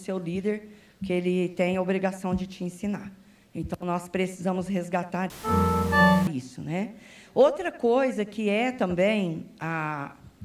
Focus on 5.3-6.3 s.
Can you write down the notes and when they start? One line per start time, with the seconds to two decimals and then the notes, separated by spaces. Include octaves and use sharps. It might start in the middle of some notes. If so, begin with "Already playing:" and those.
5.44 F2 G3 A#3 A4
5.92 E3 F#3 D5 A5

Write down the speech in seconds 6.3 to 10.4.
isso. Né? Outra coisa que é também a,